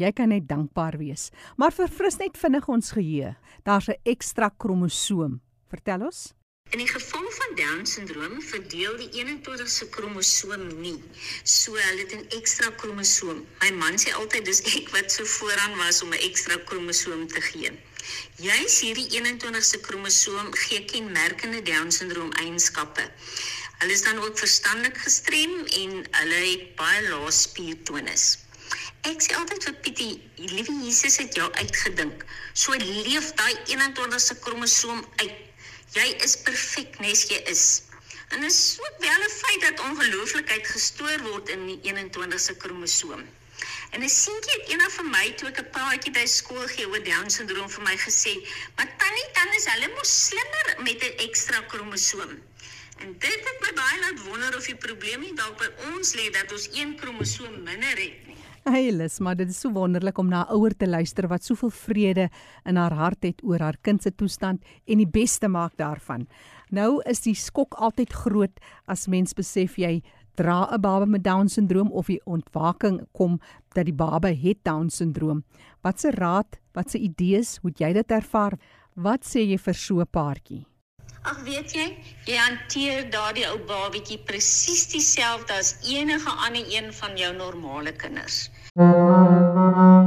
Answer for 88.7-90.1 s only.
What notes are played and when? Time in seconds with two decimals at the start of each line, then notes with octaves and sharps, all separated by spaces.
88.79 F3
88.94 F3
89.09 F#3
89.24 F3
89.55 F#3
89.70 F#3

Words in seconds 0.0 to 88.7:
Jy kan net dankbaar wees. Maar verfris net vinnig ons geheue. Daar's 'n ekstra kromosoom. Vertel ons. In die geval van Down-sindroom verdeel die 21ste kromosoom nie. So hulle het 'n ekstra kromosoom. My man sê altyd dis ek wat so vooraan was om 'n ekstra kromosoom te gee. Juis hierdie 21ste kromosoom gee kenmerkende Down-sindroom eienskappe. Hulle is dan ook verstandelik gestrem en hulle het baie lae spiertonus. Ek sê altyd vir Pietie, liewe Jesus het jou uitgedink. So leef daai 21ste kromosoom uit. Jy is perfek nes jy is. En dit is ook wel 'n feit dat ongelooflikheid gestoor word in die 21ste kromosoom. En 'n seentjie het eendag vir my toe ek 'n praatjie by skool gee oor Down syndroom vir my gesê, "Maar tannie, dan is hulle mos slimmer met 'n ekstra kromosoom." En dit het my baie laat wonder of die probleem nie dalk by ons lê dat ons een kromosoom minder het nie. Hey Lis, maar dit is so wonderlik om na 'n ouer te luister wat soveel vrede in haar hart het oor haar kind se toestand en die beste maak daarvan. Nou is die skok altyd groot as mens besef jy dra 'n baba met down syndroom of die ontwaking kom dat die baba het down syndroom. Wat se raad, wat se idees, hoe jy dit ervaar? Wat sê jy vir so 'n paartjie? Ag weet jy, jy hanteer daardie ou babatjie presies dieselfde as enige ander een van jou normale kinders.